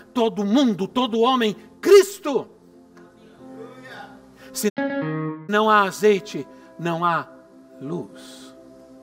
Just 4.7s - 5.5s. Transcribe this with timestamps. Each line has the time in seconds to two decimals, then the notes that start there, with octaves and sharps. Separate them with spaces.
4.78 C#4
4.90 C#4
5.02 D#3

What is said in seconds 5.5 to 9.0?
não há azeite, não há luz